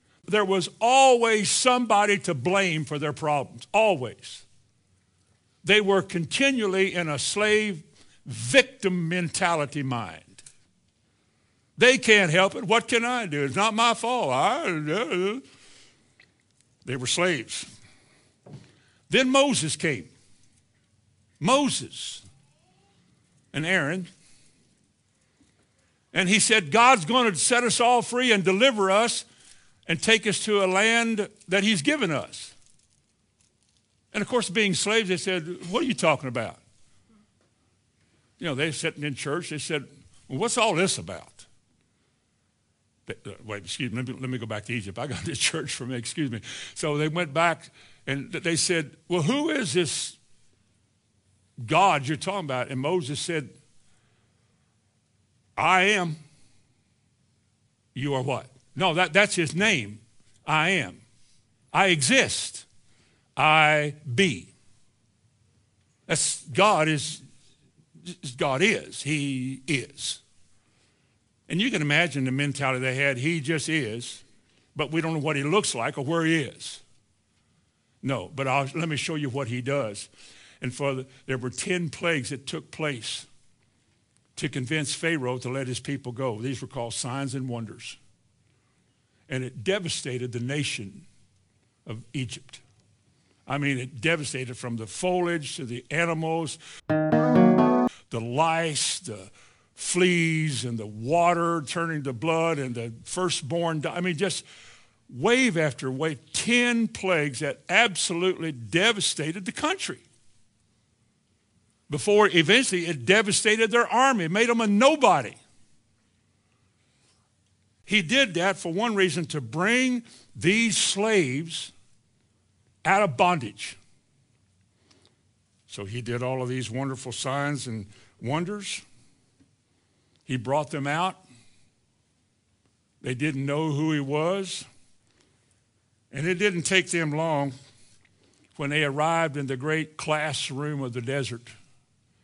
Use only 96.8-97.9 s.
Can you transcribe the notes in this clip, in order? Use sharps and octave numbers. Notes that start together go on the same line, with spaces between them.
D#3
D#3 A#3
B3
F#3 A#3
A3 B3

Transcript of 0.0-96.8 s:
There was always somebody to blame for their problems, always. They were continually in a slave victim mentality mind. They can't help it. What can I do? It's not my fault. I, they were slaves. Then Moses came. Moses and Aaron. And he said, God's going to set us all free and deliver us and take us to a land that he's given us. And of course, being slaves, they said, What are you talking about? You know, they sitting in church, they said, Well, what's all this about? Uh, wait, excuse me, let me, let me go back to Egypt. I got this church for me, excuse me. So they went back and they said, Well, who is this God you're talking about? And Moses said, I am. You are what? No, that, that's his name. I am. I exist. I be. That's God is God is. He is. And you can imagine the mentality they had. He just is, but we don't know what he looks like or where he is. No, but I'll, let me show you what he does. And for the, there were 10 plagues that took place to convince Pharaoh to let his people go. These were called signs and wonders and it devastated the nation of Egypt. I mean, it devastated from the foliage to the animals,